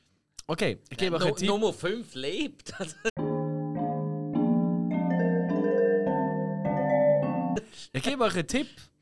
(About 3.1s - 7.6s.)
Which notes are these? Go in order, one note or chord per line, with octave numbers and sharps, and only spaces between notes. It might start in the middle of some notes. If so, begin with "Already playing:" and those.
D#3 A#3 D4
D#3 G#3 D4
F3 A#3 D4
F3 G#3 C4 D#5
C5
A#4
G3 D4 A#4
C5
A#4
C5
A#4
D#3 G3 C4 C5
D3 G#3 C4 D5
C5
D5
F3 G#3 C4 G5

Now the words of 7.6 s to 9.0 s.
Ich gebe euch einen Tipp.